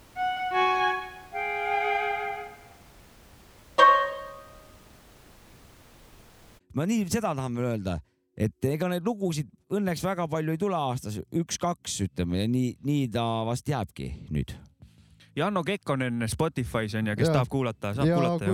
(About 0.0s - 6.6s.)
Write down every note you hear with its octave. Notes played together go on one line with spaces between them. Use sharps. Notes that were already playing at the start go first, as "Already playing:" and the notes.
F#5
F#4 G#5
G#4 F5 G5
C5 C#5 D#5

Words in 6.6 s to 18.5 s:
ma nii seda tahan veel öelda, et ega neid lugusid õnneks väga palju ei tule aastas, üks-kaks ütleme ja nii, nii ta vast jääbki nüüd. Janno Kekkonen Spotify's on ja kes Jaa. tahab kuulata, saab ja kuulata ju.